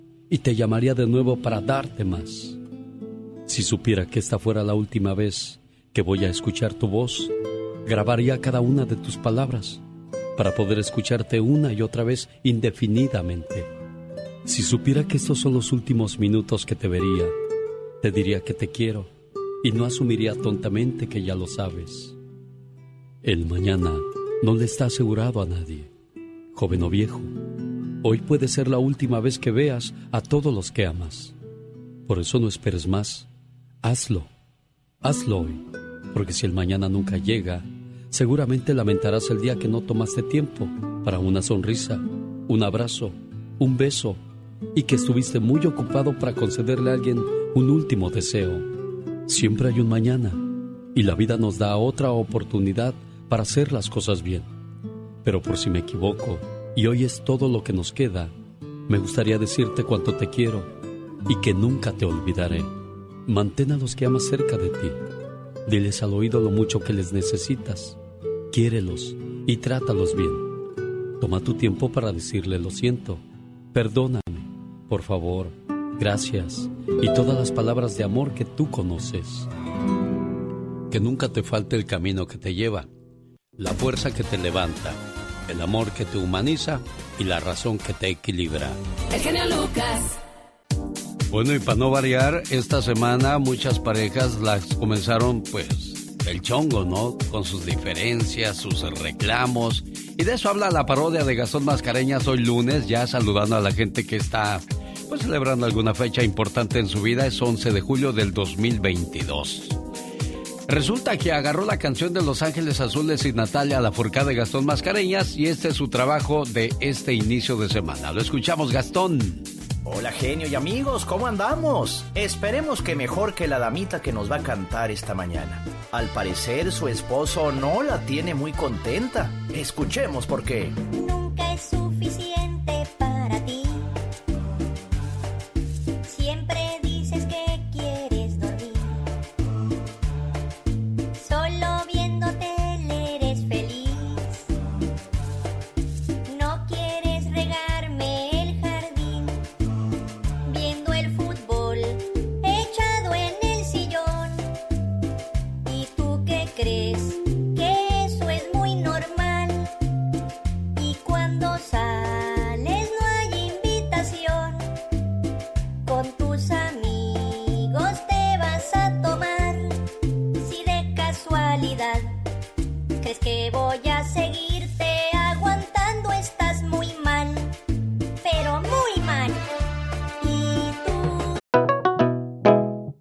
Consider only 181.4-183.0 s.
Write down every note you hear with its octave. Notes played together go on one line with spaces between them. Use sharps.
B2 B3 E4 B4
C#5
F#4
B2 B3 E4
B2 G#3 B3 E4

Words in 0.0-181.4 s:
y te llamaría de nuevo para darte más. Si supiera que esta fuera la última vez que voy a escuchar tu voz, grabaría cada una de tus palabras para poder escucharte una y otra vez indefinidamente. Si supiera que estos son los últimos minutos que te vería, te diría que te quiero y no asumiría tontamente que ya lo sabes. El mañana no le está asegurado a nadie, joven o viejo. Hoy puede ser la última vez que veas a todos los que amas. Por eso no esperes más. Hazlo. Hazlo hoy. Porque si el mañana nunca llega, seguramente lamentarás el día que no tomaste tiempo para una sonrisa, un abrazo, un beso y que estuviste muy ocupado para concederle a alguien un último deseo. Siempre hay un mañana y la vida nos da otra oportunidad para hacer las cosas bien. Pero por si me equivoco, y hoy es todo lo que nos queda, me gustaría decirte cuánto te quiero y que nunca te olvidaré. Mantén a los que amas cerca de ti. Diles al oído lo mucho que les necesitas. Quiérelos y trátalos bien. Toma tu tiempo para decirle lo siento. Perdóname, por favor, gracias y todas las palabras de amor que tú conoces. Que nunca te falte el camino que te lleva, la fuerza que te levanta el amor que te humaniza y la razón que te equilibra. El genio Lucas. Bueno, y para no variar, esta semana muchas parejas las comenzaron pues el chongo, ¿no? Con sus diferencias, sus reclamos. Y de eso habla la parodia de Gastón Mascareñas hoy lunes, ya saludando a la gente que está pues celebrando alguna fecha importante en su vida. Es 11 de julio del 2022. Resulta que agarró la canción de Los Ángeles Azules y Natalia la furcada de Gastón Mascareñas y este es su trabajo de este inicio de semana. Lo escuchamos, Gastón. Hola genio y amigos, ¿cómo andamos? Esperemos que mejor que la damita que nos va a cantar esta mañana. Al parecer su esposo no la tiene muy contenta. Escuchemos por qué. Nunca es suficiente